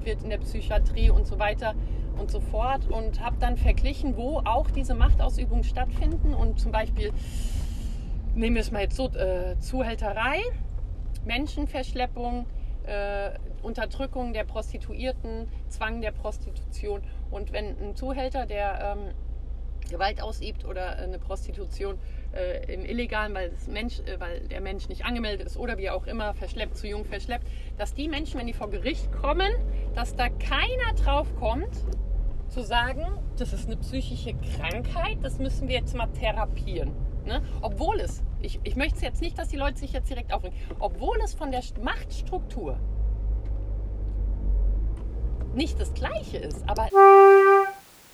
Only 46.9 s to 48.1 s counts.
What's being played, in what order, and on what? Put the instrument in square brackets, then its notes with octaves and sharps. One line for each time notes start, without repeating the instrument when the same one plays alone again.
[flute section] G4